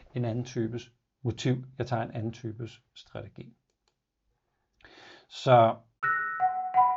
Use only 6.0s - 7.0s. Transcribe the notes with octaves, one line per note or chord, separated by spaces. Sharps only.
E6 F#6 A#6
F#5
F#5 B5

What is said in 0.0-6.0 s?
en anden types motiv, jeg tager en anden types strategi. Så